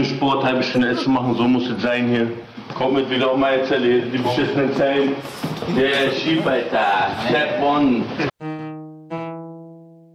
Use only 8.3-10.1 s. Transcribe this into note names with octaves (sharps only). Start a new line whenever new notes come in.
D#3
E3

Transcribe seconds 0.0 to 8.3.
Sport, halbe Stunde Essen machen, so muss es sein hier. Kommt mit wieder auf meine Zelle, die beschissenen Zellen. Yeah, Schieb, Alter. Step one.